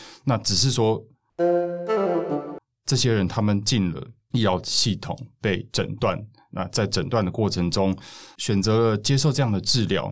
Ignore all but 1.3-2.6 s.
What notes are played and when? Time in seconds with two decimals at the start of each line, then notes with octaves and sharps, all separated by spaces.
1.39 F3
1.88 A3
1.97 G3
2.06 F3
2.14 E3
2.30 D3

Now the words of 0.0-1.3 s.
那只是说，